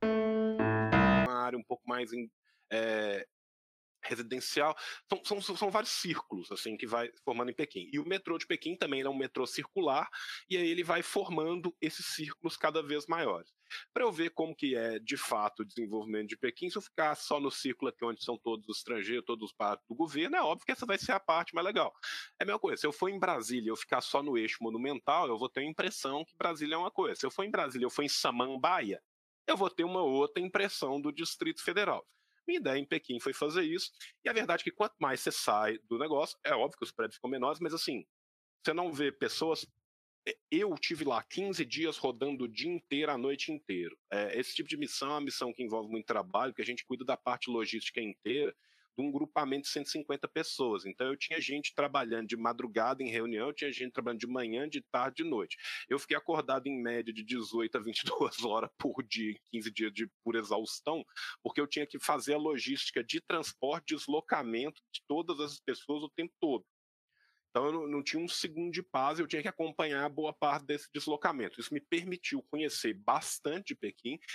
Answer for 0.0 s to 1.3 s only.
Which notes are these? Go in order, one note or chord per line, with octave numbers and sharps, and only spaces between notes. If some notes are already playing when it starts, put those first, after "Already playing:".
A3
A2
C2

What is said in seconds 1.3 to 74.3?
uma área um pouco mais em, é, residencial. São, são, são, vários círculos assim que vai formando em Pequim. E o metrô de Pequim também é um metrô circular, e aí ele vai formando esses círculos cada vez maiores. Para eu ver como que é de fato o desenvolvimento de Pequim, se eu ficar só no círculo aqui onde são todos os estrangeiros, todos os partes do governo, é óbvio que essa vai ser a parte mais legal. É a mesma coisa, se eu for em Brasília eu ficar só no eixo monumental, eu vou ter a impressão que Brasília é uma coisa. Se eu for em Brasília eu for em Samambaia, eu vou ter uma outra impressão do Distrito Federal. Minha ideia em Pequim foi fazer isso. E a verdade é que quanto mais você sai do negócio, é óbvio que os prédios ficam menores, mas assim, você não vê pessoas. Eu tive lá 15 dias rodando o dia inteiro, a noite inteira. É, esse tipo de missão é uma missão que envolve muito trabalho, que a gente cuida da parte logística inteira de um grupamento de 150 pessoas. Então eu tinha gente trabalhando de madrugada em reunião, eu tinha gente trabalhando de manhã, de tarde, de noite. Eu fiquei acordado em média de 18 a 22 horas por dia, 15 dias de pura exaustão, porque eu tinha que fazer a logística de transporte, deslocamento de todas as pessoas o tempo todo. Então eu não, não, tinha um segundo de paz, eu tinha que acompanhar boa parte desse deslocamento. Isso me permitiu conhecer bastante de Pequim,